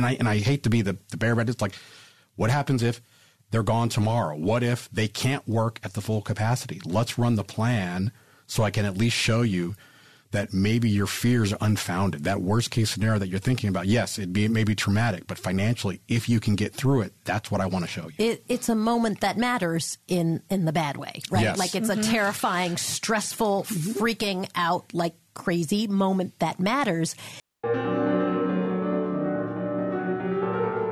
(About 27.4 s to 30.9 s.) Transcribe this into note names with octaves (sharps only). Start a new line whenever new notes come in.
A#2 A#3
C4
F#3 D4
F#4
F#3 D4
C4
F#3
A#3
F#3 A3
A3
F#3
D4
F#3 C4
D4
D#3 D#4
F#4
A#2 D#4
F#3 D4
C3 D#4
F#4
F#3
F#4
F#3 G4
G4
A#2 A4
A#4
A2 A4